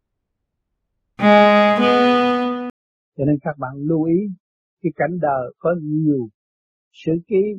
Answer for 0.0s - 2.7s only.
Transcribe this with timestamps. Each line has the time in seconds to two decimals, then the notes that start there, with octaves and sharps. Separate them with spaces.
1.21 G#3
1.81 B3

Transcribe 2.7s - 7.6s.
Cho nên các bạn lưu ý cái cảnh đời có nhiều sự ký,